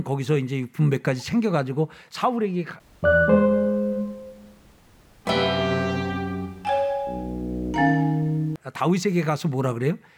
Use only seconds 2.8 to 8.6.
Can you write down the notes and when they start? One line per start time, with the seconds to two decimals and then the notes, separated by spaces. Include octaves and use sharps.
3.03 E2 D5 F#6
3.28 G#3 C5
5.27 F#2 C3 B3 G4 E5 G5
6.65 C#5 G5 G#5
7.07 B1
7.74 D#3 C#4 F5 A#5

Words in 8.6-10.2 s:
다윗에게 가서 뭐라 그래요?